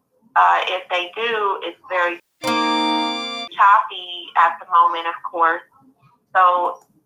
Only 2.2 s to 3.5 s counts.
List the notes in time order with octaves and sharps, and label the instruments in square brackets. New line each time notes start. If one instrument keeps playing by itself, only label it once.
[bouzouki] A#3 C4 [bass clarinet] D#4 [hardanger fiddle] F5 D6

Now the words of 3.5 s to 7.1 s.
choppy at the moment, of course. So